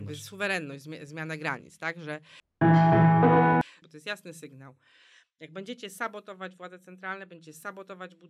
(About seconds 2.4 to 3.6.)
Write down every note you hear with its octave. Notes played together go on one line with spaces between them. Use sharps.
E3
E3
B3